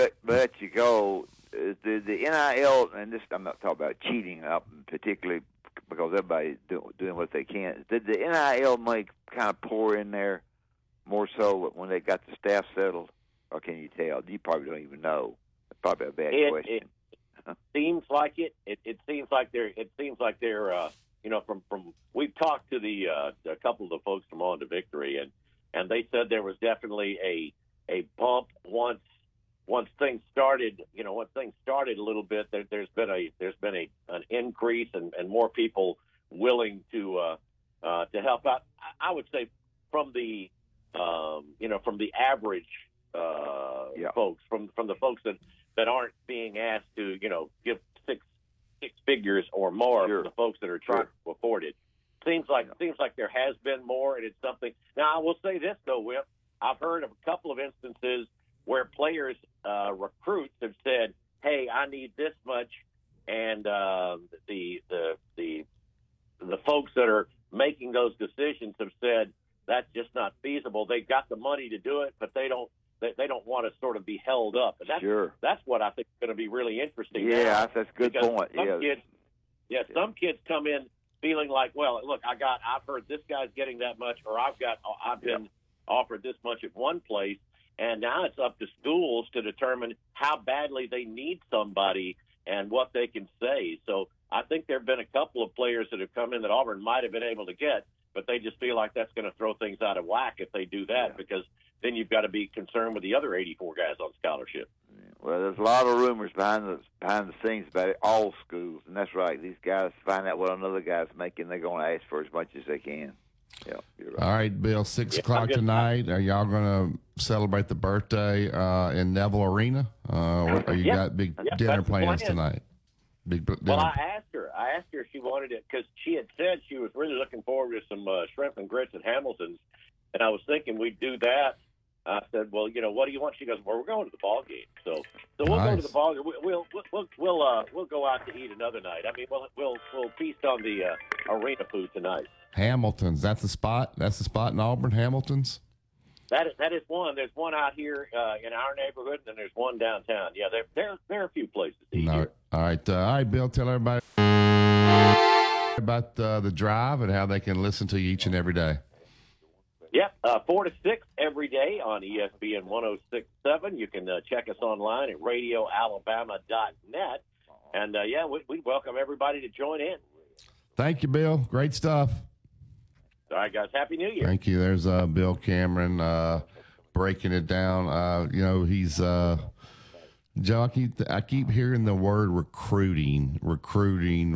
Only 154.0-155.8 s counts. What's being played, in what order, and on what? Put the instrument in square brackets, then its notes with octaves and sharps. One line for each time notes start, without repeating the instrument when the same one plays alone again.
[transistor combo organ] G#2
[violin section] F4 G4 A4